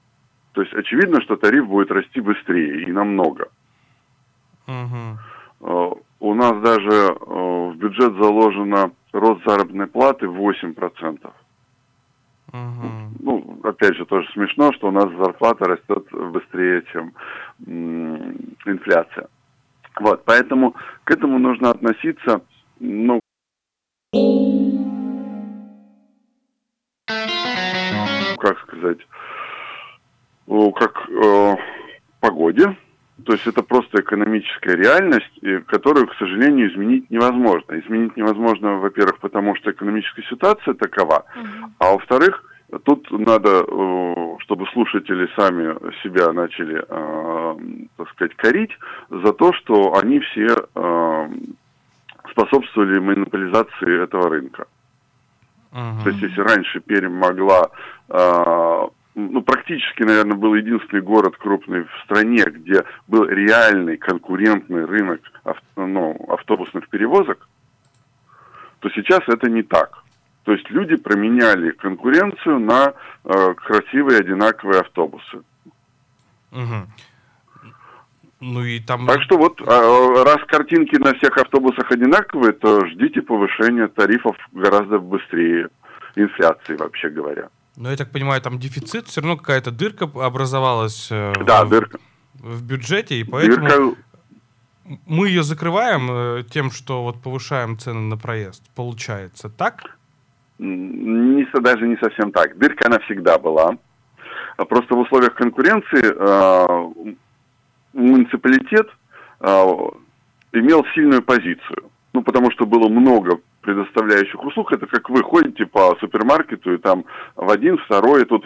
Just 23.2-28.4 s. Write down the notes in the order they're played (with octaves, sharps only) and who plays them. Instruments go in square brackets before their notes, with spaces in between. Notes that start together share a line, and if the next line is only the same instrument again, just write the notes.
[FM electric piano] G#3 A#3 C4 C#4
[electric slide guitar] A3
F4
B3
F#3
F#3
G#2
C#4
G3